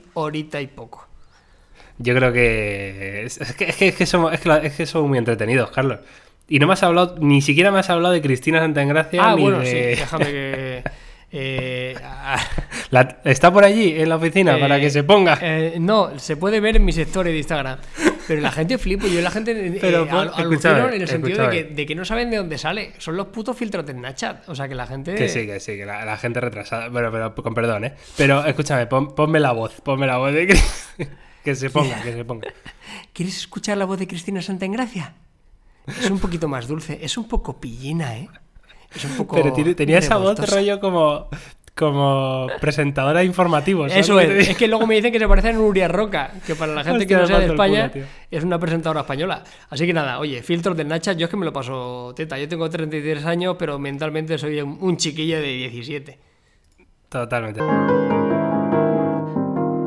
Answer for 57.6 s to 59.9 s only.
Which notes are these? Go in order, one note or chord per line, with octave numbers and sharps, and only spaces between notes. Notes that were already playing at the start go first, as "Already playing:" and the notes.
Already playing: D#3 C5
G#3 C#4
D#3 B4
G#3 C#4 A#4
D#3 E4
G#3 C#4
D#3 E4
G#3 C#4
D#3
G3 C4
D#3 F4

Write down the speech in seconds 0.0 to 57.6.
horita y poco. Yo creo que es, es que, es que, es que somos, es que, es que somos muy entretenidos, Carlos. Y no me has hablado, ni siquiera me has hablado de Cristina Santagracia Ah, ni bueno, de... sí, déjame que... eh, La- ¿Está por allí, en la oficina, eh, para que se ponga? eh, no, se puede ver en mis stories de Instagram. Pero la gente flipa, yo la gente eh, Pero, eh, pues, en el sentido de que, escúchame. de que no saben de dónde sale. Son los putos filtros de Snapchat. O sea que la gente... Que sí, que sí, que la, la gente retrasada. Bueno, pero con perdón, ¿eh? Pero escúchame, pon- ponme la voz, ponme la voz de Que se ponga, que se ponga. ¿Quieres escuchar la voz de Cristina Santagracia? Es un poquito más dulce, es un poco pillina, ¿eh? Es un poco. Pero tiene- tenía esa voz rollo como, como presentadora de informativos. ¿sabes Eso es, es que luego me dicen que se parece a Nuria Roca, que para la gente que no sea de España culo, es una presentadora española. Así que nada, oye, filtros de Nacha, yo es que me lo paso teta. Yo tengo 33 años, pero mentalmente soy un, chiquillo de 17. Totalmente